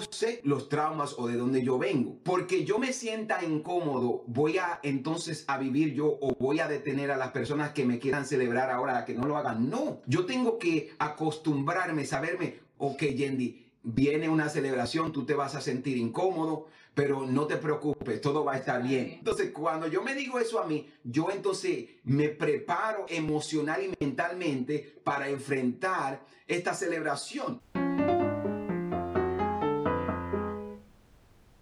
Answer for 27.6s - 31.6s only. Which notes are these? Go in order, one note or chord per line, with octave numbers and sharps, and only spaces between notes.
F3 C#4
G#2 D4
F4
G#2 D4
G#3
F3
F2 F4
F2 F#4
G#3 G#4
D3 A4
F2 B4
F2
G#3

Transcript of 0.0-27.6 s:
sé los traumas o de dónde yo vengo. Porque yo me sienta incómodo, voy a entonces a vivir yo o voy a detener a las personas que me quieran celebrar ahora a que no lo hagan. No, yo tengo que acostumbrarme, saberme, ok, Yendi, viene una celebración, tú te vas a sentir incómodo, pero no te preocupes, todo va a estar bien. Entonces, cuando yo me digo eso a mí, yo entonces me preparo emocional y mentalmente para enfrentar esta celebración